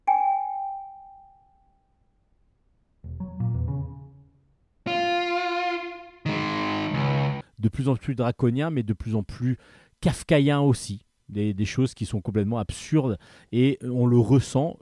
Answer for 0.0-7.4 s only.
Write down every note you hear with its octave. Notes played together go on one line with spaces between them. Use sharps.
G5 G#5
E1
F#3
A#2
E2
C#3
F4
D#3 G#3
C#2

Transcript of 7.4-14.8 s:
de plus en plus draconien, mais de plus en plus kafkaïen aussi. Des, choses qui sont complètement absurdes et on le ressent.